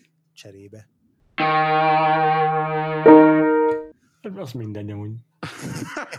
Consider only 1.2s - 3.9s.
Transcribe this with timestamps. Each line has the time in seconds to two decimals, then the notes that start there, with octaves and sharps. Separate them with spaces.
1.40 D#3
3.06 D#4 A#4